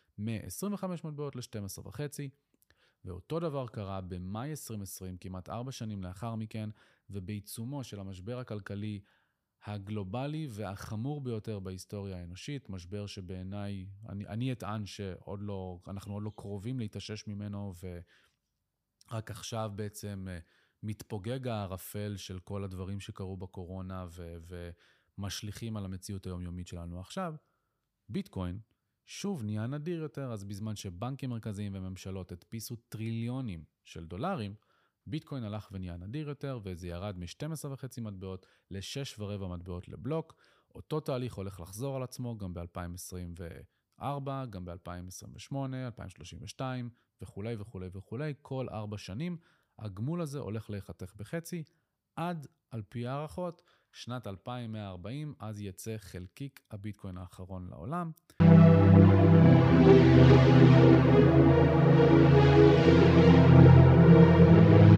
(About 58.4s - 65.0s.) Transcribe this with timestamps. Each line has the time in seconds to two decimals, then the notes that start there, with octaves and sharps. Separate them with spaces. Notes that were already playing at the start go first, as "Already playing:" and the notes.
Already playing: G2 E3
58.50 E4
58.93 F4
59.35 E2 C3 E3 E4
59.77 G4
60.19 G#4
60.61 A#4
61.03 E2 C#3 E3 G#4
61.45 A#4
61.88 A#4
62.30 G#4
62.72 F2 C3 E3 A#4
63.14 A#4
63.56 A#4
63.99 A#4
64.40 G#2 E3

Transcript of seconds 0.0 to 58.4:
מ-25 מטבעות ל-12 וחצי. ואותו דבר קרה במאי 2020, כמעט ארבע שנים לאחר מכן, ובעיצומו של המשבר הכלכלי הגלובלי והחמור ביותר בהיסטוריה האנושית, משבר שבעיניי, אני, אני אטען שעוד לא, אנחנו עוד לא קרובים להתאושש ממנו, ורק עכשיו בעצם אה, מתפוגג הערפל של כל הדברים שקרו בקורונה ו, ומשליכים על המציאות היומיומית שלנו עכשיו. ביטקוין שוב נהיה נדיר יותר, אז בזמן שבנקים מרכזיים וממשלות הדפיסו טריליונים של דולרים, ביטקוין הלך ונהיה נדיר יותר, וזה ירד מ-12.5 מטבעות ל-6 ורבע מטבעות לבלוק. אותו תהליך הולך לחזור על עצמו גם ב-2024, גם ב-2028, 2032 וכולי וכולי וכולי. כל ארבע שנים הגמול הזה הולך להיחתך בחצי, עד, על פי הערכות, שנת 2140, אז יצא חלקיק הביטקוין האחרון לעולם.